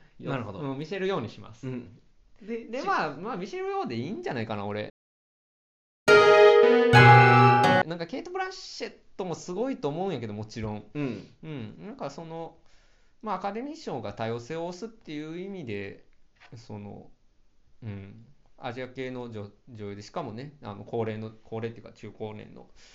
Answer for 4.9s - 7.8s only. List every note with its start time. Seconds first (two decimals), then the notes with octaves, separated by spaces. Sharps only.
6.08 G#4 A#4 D#5
6.63 B3
6.93 B2 G4 F#5 G#5 C6 E6
7.64 F#3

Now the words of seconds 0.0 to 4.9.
なるほど。うん見せるようにします、うん。ででまあまあ見せるようでいいんじゃないかな俺。